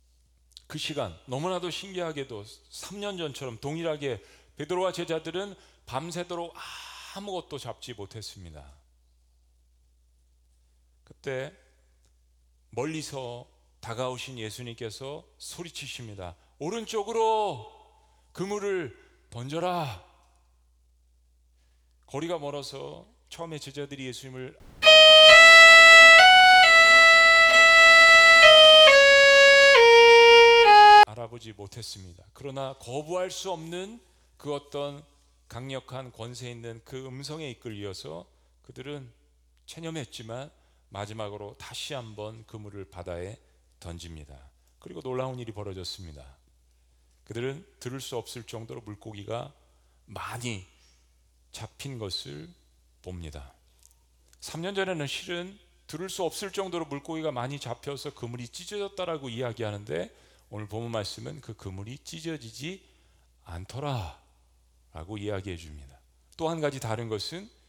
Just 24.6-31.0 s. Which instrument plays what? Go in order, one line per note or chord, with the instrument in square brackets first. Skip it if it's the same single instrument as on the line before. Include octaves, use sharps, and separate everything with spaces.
[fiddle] D#5
E5
F#5
E5
E5
D#5
C#5
A#4
G#4